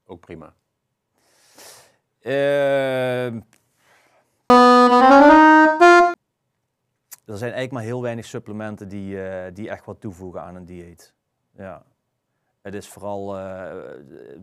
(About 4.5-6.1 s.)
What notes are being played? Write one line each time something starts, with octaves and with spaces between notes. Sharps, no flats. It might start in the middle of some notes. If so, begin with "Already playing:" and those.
Already playing: B3
B3
C4
C#4
D4
D#4
F4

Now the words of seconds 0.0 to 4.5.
ook prima. Ehm,